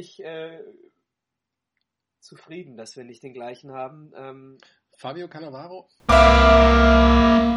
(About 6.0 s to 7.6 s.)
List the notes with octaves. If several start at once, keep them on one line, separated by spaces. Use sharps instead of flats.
C2 A#3 B4 E5 F5 D6